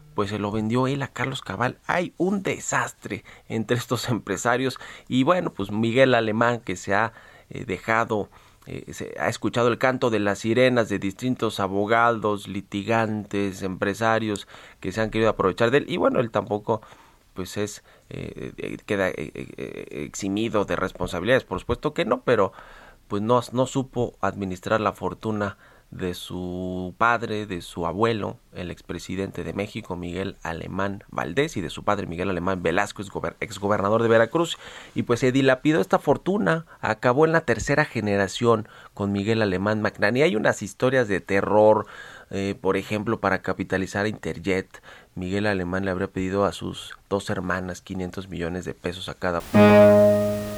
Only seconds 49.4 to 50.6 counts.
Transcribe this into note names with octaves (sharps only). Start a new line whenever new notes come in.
G#2 G#3 D#5
D#5